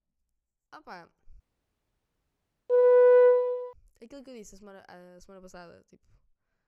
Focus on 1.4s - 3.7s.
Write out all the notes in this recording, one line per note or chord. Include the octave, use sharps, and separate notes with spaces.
B4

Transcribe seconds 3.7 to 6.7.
aquilo que eu disse a semana, a semana passada, tipo,